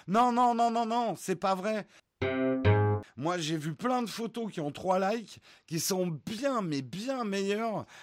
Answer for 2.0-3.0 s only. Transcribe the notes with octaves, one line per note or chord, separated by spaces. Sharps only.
C3
G#2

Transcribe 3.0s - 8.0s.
Moi, j'ai vu plein de photos qui ont trois likes qui sont bien, mais bien meilleures